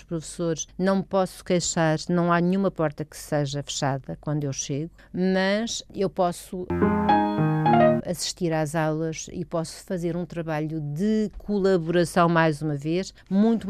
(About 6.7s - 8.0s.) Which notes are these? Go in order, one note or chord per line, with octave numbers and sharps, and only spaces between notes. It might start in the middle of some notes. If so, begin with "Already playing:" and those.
Already playing: F2
G#3
D#4 G#5
D#3
A#2 G#5
F5
D#5